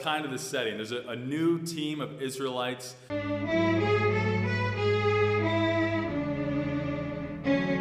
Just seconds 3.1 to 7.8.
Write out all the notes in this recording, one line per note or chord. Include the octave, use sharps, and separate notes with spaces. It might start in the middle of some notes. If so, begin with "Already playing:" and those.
Already playing: G#2 G#3 D4
G#2 F#3 A3 E4
G#4
A4
B4
G#2 G#3 G#4
E4
E2 C#3 G#3 D4
E2 D3 F#3 A3 C#4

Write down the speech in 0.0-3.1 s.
kind of the setting. There's a, a new team of Israelites.